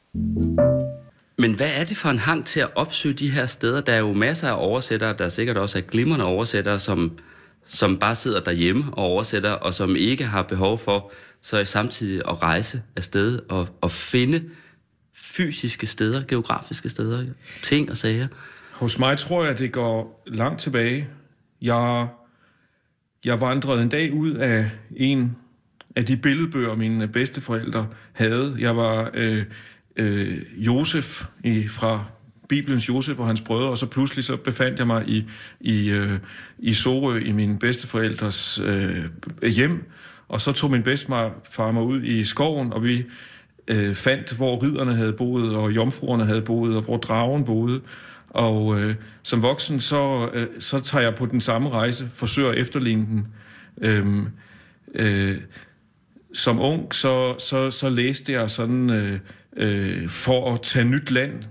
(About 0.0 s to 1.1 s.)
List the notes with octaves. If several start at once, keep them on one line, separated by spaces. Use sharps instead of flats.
F1
E2
C3 D5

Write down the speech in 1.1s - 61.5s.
Men hvad er det for en hang til at opsøge de her steder? Der er jo masser af oversættere, der er sikkert også er glimrende oversættere, som, som bare sidder derhjemme og oversætter, og som ikke har behov for så samtidig at rejse afsted og, og finde fysiske steder, geografiske steder, ting og sager. Hos mig tror jeg, det går langt tilbage. Jeg, jeg vandrede en dag ud af en af de billedbøger, mine bedsteforældre havde. Jeg var øh, øh, Josef i, fra Bibelens Josef og hans brødre, og så pludselig så befandt jeg mig i, i, øh, i Sorø i mine bedsteforældres øh, hjem, og så tog min bedstefar mig ud i skoven, og vi øh, fandt, hvor ridderne havde boet, og jomfruerne havde boet, og hvor dragen boede. Og øh, som voksen, så, øh, så tager jeg på den samme rejse, forsøger at efterligne den. Øhm, øh, som ung, så, så, så læste jeg sådan øh, øh, for at tage nyt land,